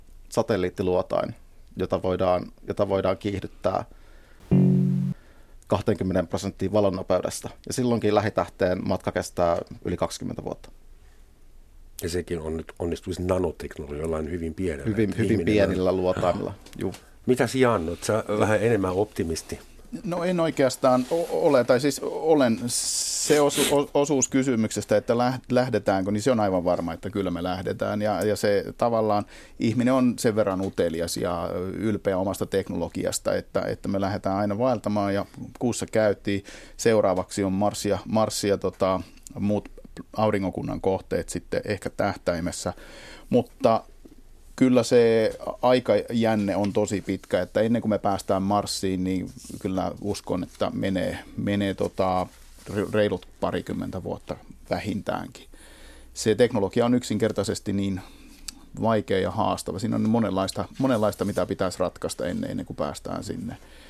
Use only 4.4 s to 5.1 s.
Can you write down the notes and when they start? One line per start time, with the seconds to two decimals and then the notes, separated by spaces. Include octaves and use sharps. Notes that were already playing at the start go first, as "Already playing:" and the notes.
4.52 C#3 F#3